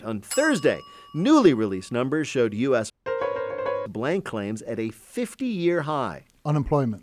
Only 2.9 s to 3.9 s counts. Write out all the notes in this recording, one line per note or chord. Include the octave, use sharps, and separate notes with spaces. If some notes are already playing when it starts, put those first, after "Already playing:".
A#4 C5
B4 C#5
A#4 C5
C#5
C5
B4 C#5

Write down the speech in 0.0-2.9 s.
On Thursday, newly released numbers showed U.S.